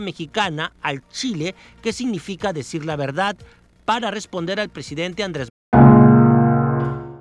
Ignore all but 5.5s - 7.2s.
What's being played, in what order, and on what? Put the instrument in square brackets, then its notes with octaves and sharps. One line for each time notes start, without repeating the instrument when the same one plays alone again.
[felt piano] C#2 A#2 G#3 F#5